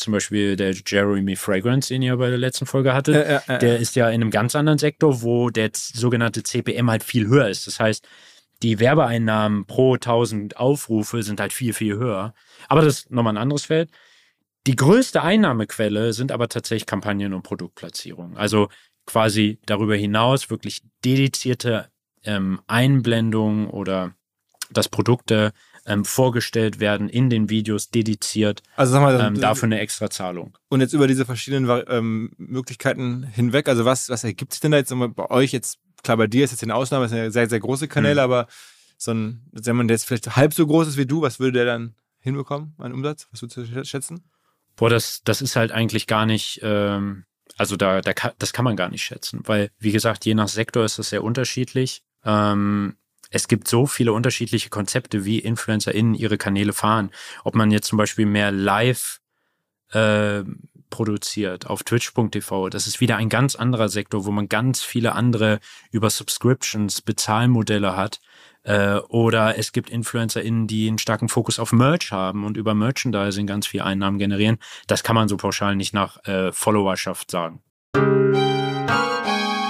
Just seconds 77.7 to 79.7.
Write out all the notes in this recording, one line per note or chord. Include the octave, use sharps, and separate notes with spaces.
C#3 G#3 G4
G5
A#3 C#4 B4 C#6 D#6 F6 G6
G#3 G5 G#5 C#6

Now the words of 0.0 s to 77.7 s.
Zum Beispiel der Jeremy Fragrance, den ihr bei der letzten Folge hattet, äh, äh, äh, der ist ja in einem ganz anderen Sektor, wo der sogenannte CPM halt viel höher ist. Das heißt, die Werbeeinnahmen pro 1000 Aufrufe sind halt viel, viel höher. Aber das ist nochmal ein anderes Feld. Die größte Einnahmequelle sind aber tatsächlich Kampagnen und Produktplatzierungen. Also quasi darüber hinaus wirklich dedizierte ähm, Einblendungen oder dass Produkte ähm, vorgestellt werden in den Videos dediziert. Also sag mal, ähm, dafür eine extra Zahlung. Und jetzt über diese verschiedenen ähm, Möglichkeiten hinweg, also was, was ergibt sich denn da jetzt bei euch jetzt, klar bei dir ist jetzt eine Ausnahme, das sind ja sehr, sehr große Kanäle, hm. aber so ein, wenn man jetzt vielleicht halb so groß ist wie du, was würde der dann hinbekommen an Umsatz? Was würdest du schätzen? Boah, das, das ist halt eigentlich gar nicht, ähm, also da, da das kann man gar nicht schätzen, weil, wie gesagt, je nach Sektor ist das sehr unterschiedlich. Ähm, es gibt so viele unterschiedliche Konzepte, wie InfluencerInnen ihre Kanäle fahren. Ob man jetzt zum Beispiel mehr live äh, produziert auf twitch.tv, das ist wieder ein ganz anderer Sektor, wo man ganz viele andere über Subscriptions, Bezahlmodelle hat. Äh, oder es gibt InfluencerInnen, die einen starken Fokus auf Merch haben und über Merchandising ganz viel Einnahmen generieren. Das kann man so pauschal nicht nach äh, Followerschaft sagen.